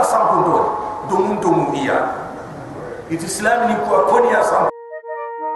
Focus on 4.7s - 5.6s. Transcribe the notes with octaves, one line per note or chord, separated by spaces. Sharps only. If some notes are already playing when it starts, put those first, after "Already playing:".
Already playing: A#4
D#5
A#4 D#5
D5
D#4 D#5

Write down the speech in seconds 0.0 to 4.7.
asam ko do do mun to mun iya. It islam ni ko ko ni asam